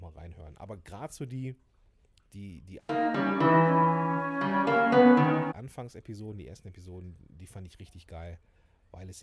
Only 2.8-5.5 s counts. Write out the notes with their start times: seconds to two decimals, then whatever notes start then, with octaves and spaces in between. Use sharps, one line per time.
2.89 A#3 D#4
3.14 G3 C#4
3.40 E3 D#4
3.66 C#4
4.41 G3
4.67 A#3
4.92 B3
5.17 D#3